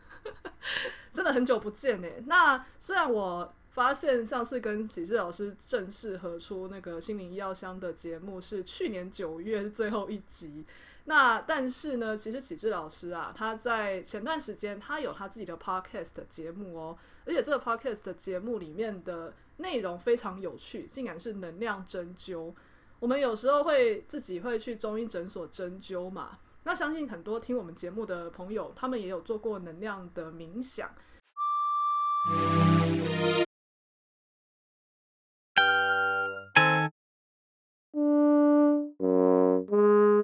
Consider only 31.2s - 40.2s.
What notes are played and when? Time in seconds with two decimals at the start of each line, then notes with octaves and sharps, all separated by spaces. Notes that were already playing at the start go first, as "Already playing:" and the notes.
31.38 D6
32.23 G2 E3
32.99 F4 A#4 D#5
35.58 G2 G5 F6
36.56 D#3 C4 A4 G#5
37.96 D4
39.01 F#2
39.71 G#3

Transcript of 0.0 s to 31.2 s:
真的很久不见哎。那虽然我。发现上次跟启智老师正式合出那个心灵医药箱的节目是去年九月最后一集。那但是呢，其实启智老师啊，他在前段时间他有他自己的 podcast 节目哦，而且这个 podcast 的节目里面的内容非常有趣，竟然是能量针灸。我们有时候会自己会去中医诊所针灸嘛，那相信很多听我们节目的朋友，他们也有做过能量的冥想。